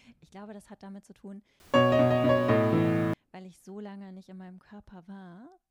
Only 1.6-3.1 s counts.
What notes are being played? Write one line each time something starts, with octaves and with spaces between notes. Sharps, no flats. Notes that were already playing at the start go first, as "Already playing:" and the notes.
B2 C#5
D#5
B2
D#5
B2
C#5
A2 D#5
E3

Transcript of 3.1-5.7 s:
weil ich so lange nicht in meinem Körper war